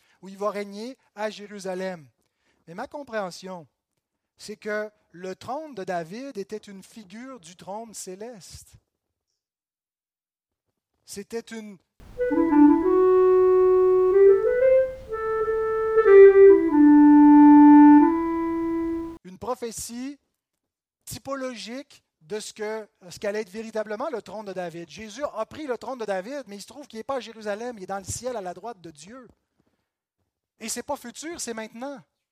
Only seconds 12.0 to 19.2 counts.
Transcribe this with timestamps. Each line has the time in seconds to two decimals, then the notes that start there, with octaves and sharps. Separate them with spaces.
12.18 B4
12.31 D4
12.35 E4
12.51 D4
12.68 E4
12.84 F#4
14.12 G4
14.28 A4
14.45 B4
14.61 C5
15.09 A4
15.42 A4
15.97 A4
16.06 G4
16.27 G4
16.49 E4
16.71 D4
18.00 E4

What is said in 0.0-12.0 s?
où il va régner à Jérusalem. Mais ma compréhension, c'est que le trône de David était une figure du trône céleste. C'était une,